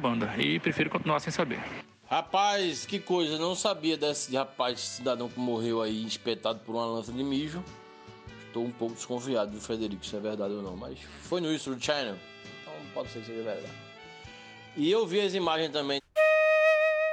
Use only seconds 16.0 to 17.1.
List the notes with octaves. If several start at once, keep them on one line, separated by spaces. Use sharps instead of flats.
D#5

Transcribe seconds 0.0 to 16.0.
banda e prefiro continuar sem saber. Rapaz, que coisa, não sabia desse rapaz cidadão que morreu aí espetado por uma lança de mijo. Estou um pouco desconfiado do Frederico, se é verdade ou não, mas foi no History Channel, então pode ser que seja verdade. E eu vi as imagens também